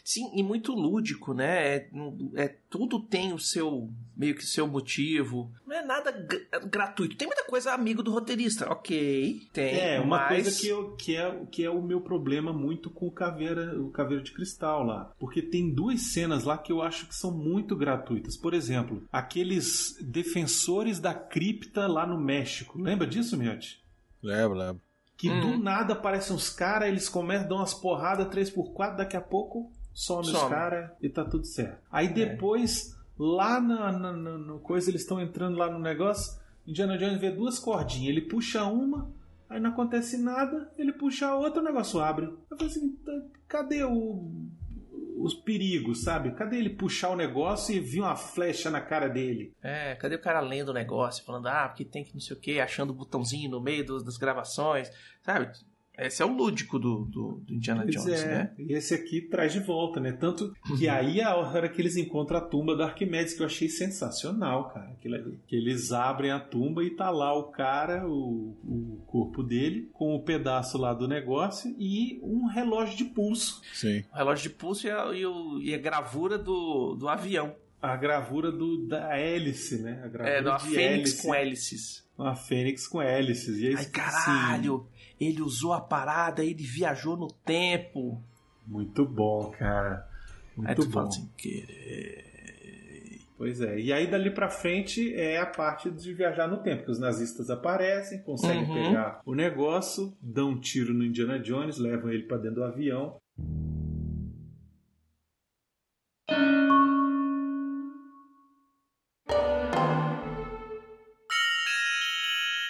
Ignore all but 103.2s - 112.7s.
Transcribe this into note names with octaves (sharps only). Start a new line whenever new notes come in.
D#1
C#4 D4 D#5
C#6
C#2 A#3 B3 D4 A#4 D5
D#3 C4 F4
E1 A4
E6 F6 A#6 C#7 F7 F#7
G#6 A#6 D#7 E7
G7
F#7